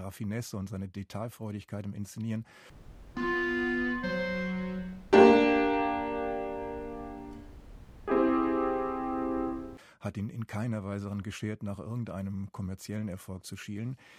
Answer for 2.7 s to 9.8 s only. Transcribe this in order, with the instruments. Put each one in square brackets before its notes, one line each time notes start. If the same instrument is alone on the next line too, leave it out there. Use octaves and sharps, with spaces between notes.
[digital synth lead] B3 [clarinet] F4
[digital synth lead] F#3 [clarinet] C5
[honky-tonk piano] A#3 D4 G4
[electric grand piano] C4 E4 G4 G#4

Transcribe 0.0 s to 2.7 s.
Raffinesse und seine Detailfreudigkeit im Inszenieren